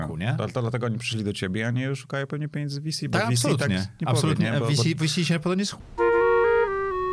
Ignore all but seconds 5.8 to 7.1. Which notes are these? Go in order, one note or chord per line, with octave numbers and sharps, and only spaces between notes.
F4 A#4
F4
F#4
G#4
G4
F#4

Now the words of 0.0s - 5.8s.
roku, nie? To, to dlatego oni przyszli do ciebie, a nie szukają pewnie pieniędzy z VC, bo Tak, VC absolutnie. tak nie absolutnie. powie, nie? Bo, bo, VC, VC się po to nie,